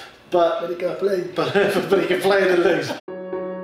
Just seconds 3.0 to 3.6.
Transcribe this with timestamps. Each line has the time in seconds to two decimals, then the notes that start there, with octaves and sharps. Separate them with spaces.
3.08 F#3 C#5
3.33 F#3 C#5